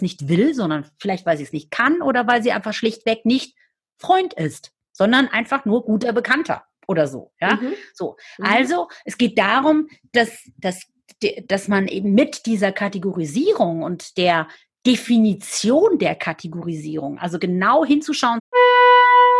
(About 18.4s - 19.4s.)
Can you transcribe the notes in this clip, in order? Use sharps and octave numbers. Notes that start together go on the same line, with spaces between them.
B4